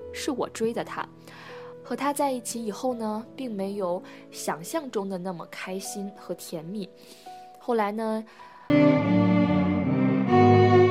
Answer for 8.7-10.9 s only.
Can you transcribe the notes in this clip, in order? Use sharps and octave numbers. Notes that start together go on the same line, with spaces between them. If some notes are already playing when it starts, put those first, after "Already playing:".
Already playing: C3 D#3 G3 D4
A2 F#3 A#3 D4
F#2 D3 F#3 A#3
C3 D#3 G3 C4
G#2 D#3 G#3 B3 F#4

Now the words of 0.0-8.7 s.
是我追的他。和他在一起以后呢，并没有想象中的那么开心和甜蜜。后来呢，